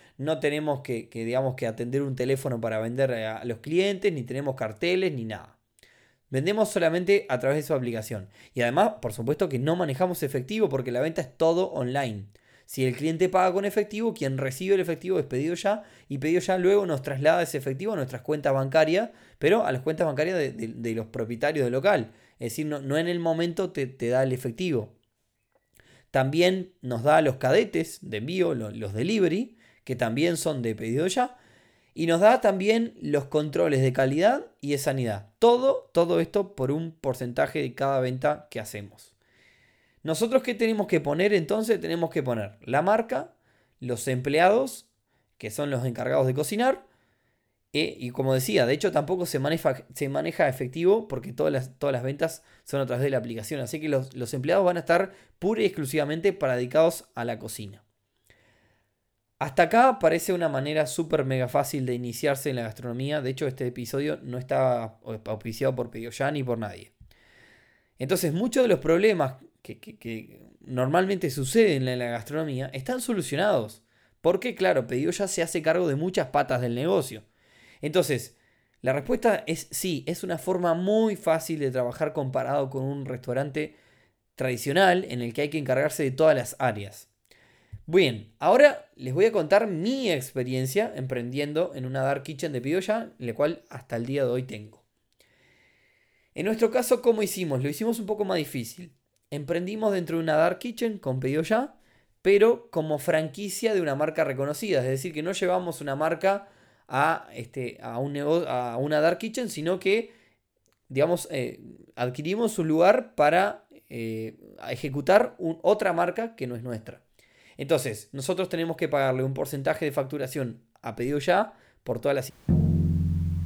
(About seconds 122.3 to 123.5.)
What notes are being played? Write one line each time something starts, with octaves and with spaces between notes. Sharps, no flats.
F1 F2 D#3